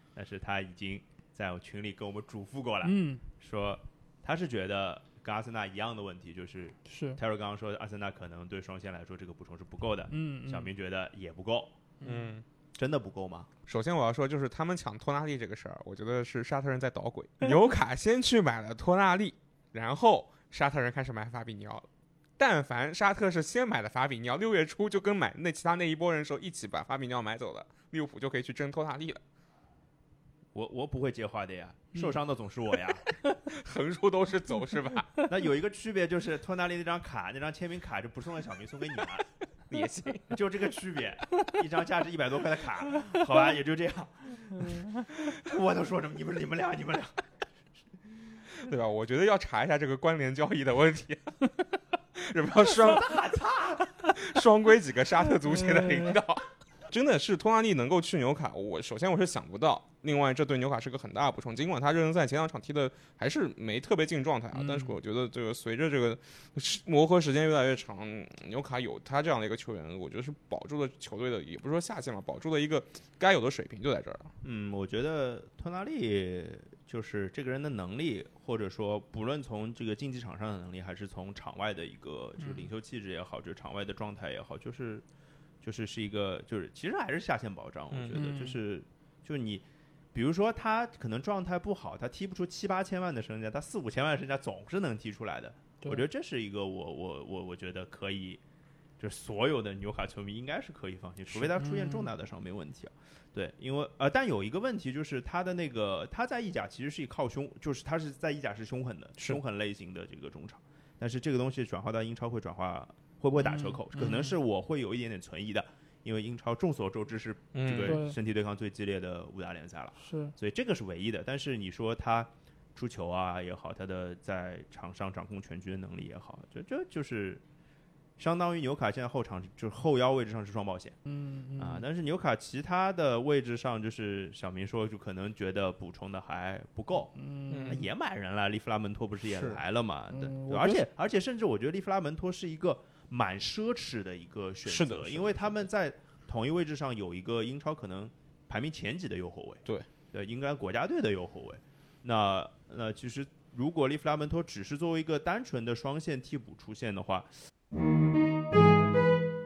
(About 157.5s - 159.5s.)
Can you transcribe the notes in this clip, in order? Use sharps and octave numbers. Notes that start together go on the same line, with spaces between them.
D#2 D#3
D#4
G#2 E3 G#4
B4